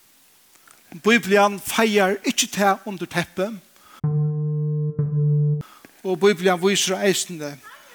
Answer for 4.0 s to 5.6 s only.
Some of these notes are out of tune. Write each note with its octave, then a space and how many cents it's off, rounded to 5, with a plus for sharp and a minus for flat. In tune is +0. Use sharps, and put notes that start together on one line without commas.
D3 +45
D3 +15